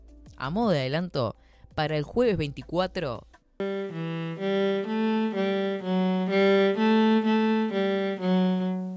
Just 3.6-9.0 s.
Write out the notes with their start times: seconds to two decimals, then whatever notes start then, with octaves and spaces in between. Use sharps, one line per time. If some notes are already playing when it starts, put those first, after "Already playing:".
Already playing: G3
3.93 E3
4.40 G3
4.87 A3
5.35 G3
5.83 F#3
6.30 G3
6.78 A3
7.26 A3
7.73 G3
8.20 F#3